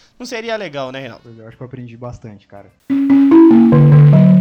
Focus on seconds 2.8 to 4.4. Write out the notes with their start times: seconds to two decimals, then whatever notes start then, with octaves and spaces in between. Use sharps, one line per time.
2.90 C#4
3.10 C#4
3.31 E4
3.51 A#3
3.72 D3
3.92 D3
4.13 F#3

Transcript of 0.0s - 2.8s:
Não seria legal, né, Reinaldo? Eu acho que eu aprendi bastante, cara.